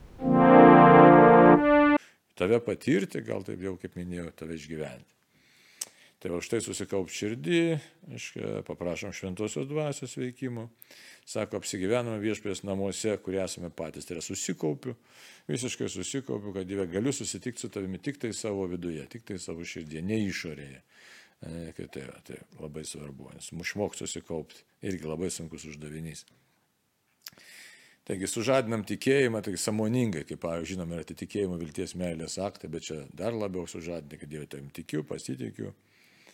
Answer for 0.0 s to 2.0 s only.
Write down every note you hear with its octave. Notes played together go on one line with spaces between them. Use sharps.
D3 F3 A#3 C4
D4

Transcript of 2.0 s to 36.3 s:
tave patirti, gal taip jau kaip minėjau, tave išgyventi. Tai už tai susikaup širdį, aiškia, paprašom šventosios dvasios veikimo. Sako, apsigyvename viešpės namuose, kurie esame patys. Tai yra susikaupiu, visiškai susikaupiu, kad Dieve galiu susitikti su tavimi tik tai savo viduje, tik tai savo širdėje, ne išorėje. E, tai, tai labai svarbu, nes išmokti susikaupti irgi labai sunkus uždavinys. Taigi sužadinam tikėjimą, tai samoningai, kaip, pavyzdžiui, žinom, yra atitikėjimo vilties meilės aktai, bet čia dar labiau sužadinti, kad Dieve tavim tikiu, pasitikiu